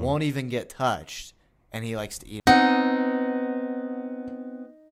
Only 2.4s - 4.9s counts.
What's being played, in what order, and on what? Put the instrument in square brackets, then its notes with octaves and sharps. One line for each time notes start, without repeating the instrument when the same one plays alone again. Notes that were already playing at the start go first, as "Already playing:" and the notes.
[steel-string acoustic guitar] B3 C4 [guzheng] D#4 [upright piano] F#5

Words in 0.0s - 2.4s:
won't even get touched, and he likes to eat